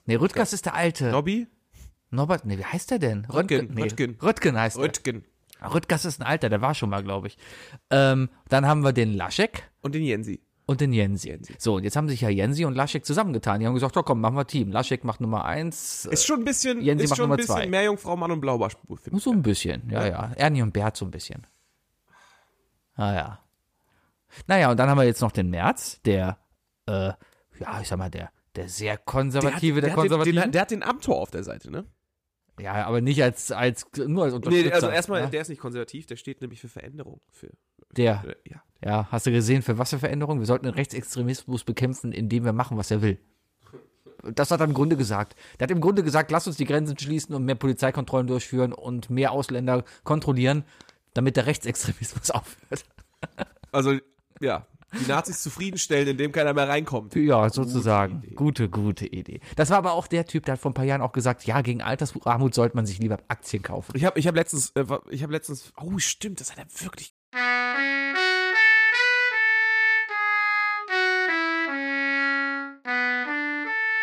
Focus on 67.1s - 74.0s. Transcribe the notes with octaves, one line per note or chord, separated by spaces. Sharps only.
B3
C#4
F#4
A4
B4
A4
G#4
F#4
E4
C#4
B3
D4
A4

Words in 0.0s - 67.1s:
Nee, Rüttgers ist der alte. Nobby? Norbert, nee, wie heißt der denn? Röttgen, nee, Röttgen. Röttgen heißt er. Röttgen. Rüttgers ist ein alter, der war schon mal, glaube ich. Ähm, dann haben wir den Laschek. Und den Jensi. und den Jensi. So, und jetzt haben sich ja Jensi und Laschek zusammengetan. Die haben gesagt, oh komm, machen wir Team. Laschek macht Nummer eins. Ist schon ein bisschen, Jensi ist macht schon ein Nummer bisschen zwei. mehr Jungfrau, Mann und Blaubarspur, finde ich. So ein bisschen, ja, ja. Ernie und Bert so ein bisschen. Ah ja. Naja, und dann haben wir jetzt noch den März, der, äh, ja, ich sag mal, der, der sehr konservative, der, der, hat den, konservative. den, der hat den Amtor auf der Seite, ne? Ja, aber nicht als, als, nur als Unterstützer. Nee, also erstmal, ja? der ist nicht konservativ, der steht nämlich für Veränderung. Für, Der, äh, ja. ja, hast du gesehen, für was für Veränderungen? Wir sollten den Rechtsextremismus bekämpfen, indem wir machen, was er will. Das hat er im Grunde gesagt. Der hat im Grunde gesagt, lass uns die Grenzen schließen und mehr Polizeikontrollen durchführen und mehr Ausländer kontrollieren, damit der Rechtsextremismus aufhört. Also, ja, die Nazis zufriedenstellen, indem keiner mehr reinkommt. Ja, sozusagen. Idee. Gute, gute Idee. Das war aber auch der Typ, der hat vor ein paar Jahren auch gesagt, ja, gegen Altersarmut sollte man sich lieber Aktien kaufen. Ich habe ich hab letztens, äh, ich habe letztens, oh stimmt, das hat er wirklich